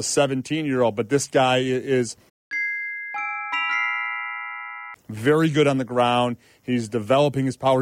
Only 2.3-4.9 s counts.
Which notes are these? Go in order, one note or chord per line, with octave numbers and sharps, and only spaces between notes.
G#6 C7
G#5 E6 D7
B5 E6 B6 D7 F7
F6 B6 C7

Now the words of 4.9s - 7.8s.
very good on the ground. He's developing his power.